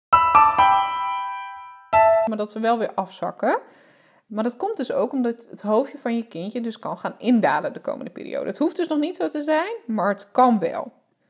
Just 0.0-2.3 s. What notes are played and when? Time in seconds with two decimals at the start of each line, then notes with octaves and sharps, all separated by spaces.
0.13 B5 E6
0.35 A5 D6
0.59 G5 B5
1.93 E5 A5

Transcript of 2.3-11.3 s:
maar dat ze wel weer afzakken. Maar dat komt dus ook omdat het hoofdje van je kindje dus kan gaan indalen de komende periode. Het hoeft dus nog niet zo te zijn, maar het kan wel.